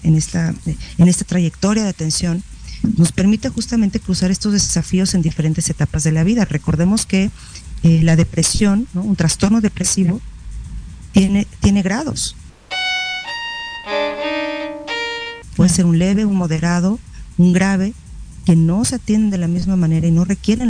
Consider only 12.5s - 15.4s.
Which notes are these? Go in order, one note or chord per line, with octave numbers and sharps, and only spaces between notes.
F#5
A#5
G#3 D4
D4 D#4
A#4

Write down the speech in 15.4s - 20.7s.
Puede ser un leve, un moderado, un grave, que no se atienden de la misma manera y no requieren